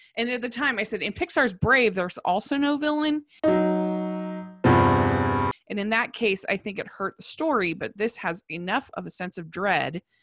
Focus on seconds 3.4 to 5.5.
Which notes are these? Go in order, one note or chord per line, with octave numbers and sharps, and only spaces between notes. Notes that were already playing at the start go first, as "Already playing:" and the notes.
F#3 D#4
E2 G2 C3 F3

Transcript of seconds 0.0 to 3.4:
And at the time i said in pixar's brave there's also no villain.